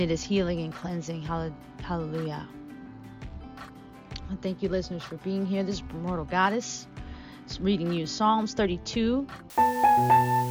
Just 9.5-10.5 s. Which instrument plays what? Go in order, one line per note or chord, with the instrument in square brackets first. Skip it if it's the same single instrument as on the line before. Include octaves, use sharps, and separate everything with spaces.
[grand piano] B3 A5
G#5
B2
A5